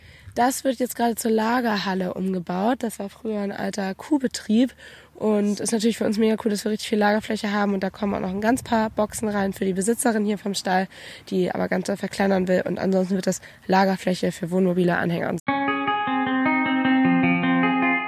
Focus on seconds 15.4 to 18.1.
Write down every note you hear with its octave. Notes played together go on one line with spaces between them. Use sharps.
C#4
G#4
G#4
C4
C4
D#4
C4
C4
F3
F3
C4
G#4
F4